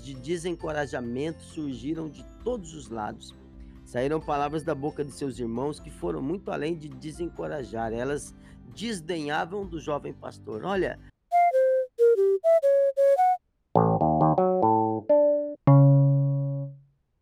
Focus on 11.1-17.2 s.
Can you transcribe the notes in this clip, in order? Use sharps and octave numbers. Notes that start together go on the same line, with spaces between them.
F5
C5
A#4
G4
E5
C#5
C#5
F#5
A1
D#2
D#2
F#3
A2
D4
C#3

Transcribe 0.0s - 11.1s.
de desencorajamento surgiram de todos os lados. Saíram palavras da boca de seus irmãos que foram muito além de desencorajar. Elas desdenhavam do jovem pastor. Olha,